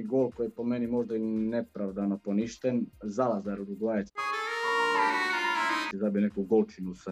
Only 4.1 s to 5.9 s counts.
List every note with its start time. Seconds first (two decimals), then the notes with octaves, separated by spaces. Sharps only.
4.17 G#4 C#6 D#6
4.32 A4
4.48 A#4
4.63 B5 C#6
4.79 A#5 C6
4.95 G4 A5 B5
5.10 F#4 B5 C#6
5.33 F4 A#5
5.44 B5
5.56 E4 A#5 C6
5.70 D#4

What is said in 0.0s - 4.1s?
gol koji je po meni možda i nepravdano poništen, Zalazar Uruguajac